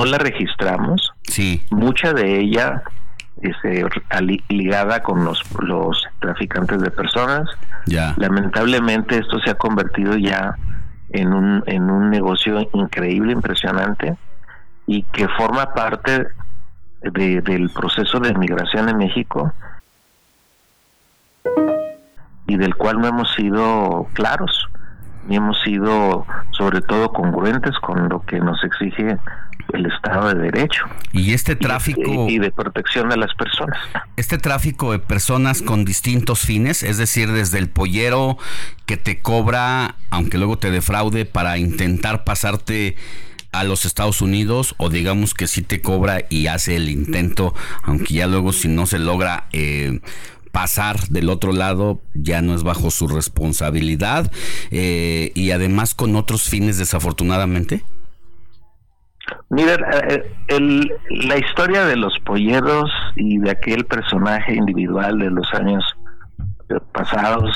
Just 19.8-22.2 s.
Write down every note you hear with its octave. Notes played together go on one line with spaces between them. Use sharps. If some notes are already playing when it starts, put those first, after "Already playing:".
B4
D#4
D#5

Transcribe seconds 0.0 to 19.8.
la registramos. Sí. Mucha de ella este, ligada con los, los traficantes de personas. Ya. Lamentablemente esto se ha convertido ya en un, en un negocio increíble, impresionante, y que forma parte del proceso de migración en México